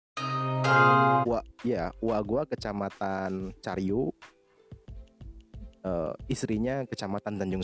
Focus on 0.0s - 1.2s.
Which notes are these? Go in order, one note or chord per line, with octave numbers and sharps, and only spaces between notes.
C3 D#4
A#2 G#4 C5 F5